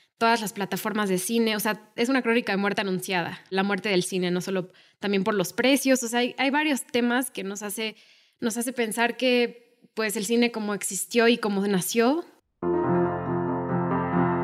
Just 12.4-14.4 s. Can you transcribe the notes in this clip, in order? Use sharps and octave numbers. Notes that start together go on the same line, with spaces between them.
F2 F4
D#4
C3 F4
F3
F4
F2 F4
C3 F3
F2
C3 F3
F2 G4
C3 F3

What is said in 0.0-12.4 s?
todas las plataformas de cine, o sea, es una crónica de muerte anunciada, la muerte del cine, no solo también por los precios, o sea, hay, hay varios temas que nos hace, nos hace pensar que pues el cine como existió y como nació